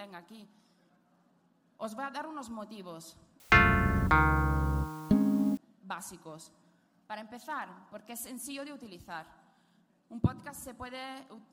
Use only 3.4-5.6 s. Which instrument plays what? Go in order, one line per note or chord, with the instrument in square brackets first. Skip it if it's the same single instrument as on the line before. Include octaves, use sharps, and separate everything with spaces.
[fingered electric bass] E1 C2 F#2 [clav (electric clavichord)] A3 F4
[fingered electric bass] C#2 [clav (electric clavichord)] D#3
[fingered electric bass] G#3 C4 C#4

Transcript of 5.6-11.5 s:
básicos. Para empezar, porque es sencillo de utilizar. Un podcast se puede